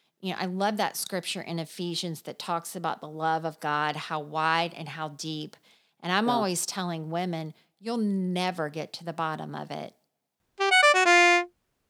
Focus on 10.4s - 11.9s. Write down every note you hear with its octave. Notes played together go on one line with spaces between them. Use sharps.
G4
F#5
D5
F#4
F4